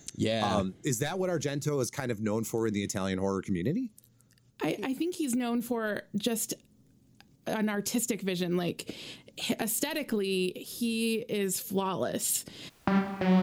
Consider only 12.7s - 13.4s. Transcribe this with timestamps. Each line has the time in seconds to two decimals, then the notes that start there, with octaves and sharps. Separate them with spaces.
12.87 G3
13.21 F#3